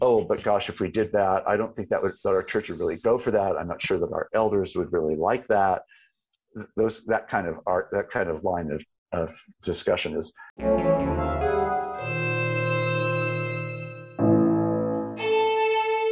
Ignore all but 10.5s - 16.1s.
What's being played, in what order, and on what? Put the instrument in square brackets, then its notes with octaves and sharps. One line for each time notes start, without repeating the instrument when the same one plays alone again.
[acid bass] B1 [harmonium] F3 A3 C#4
[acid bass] E3 [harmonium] C#4
[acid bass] D#2 [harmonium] D3 F3
[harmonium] E5 F5
[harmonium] G3 F#5 [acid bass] G#4
[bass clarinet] A#2 [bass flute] D#3 [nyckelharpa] C5 [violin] E6
[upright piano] A1
[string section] A4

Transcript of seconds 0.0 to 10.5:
Oh, but gosh, if we did that, I don't think that would that our church would really go for that. I'm not sure that our elders would really like that. Those that kind of art that kind of line of, of discussion is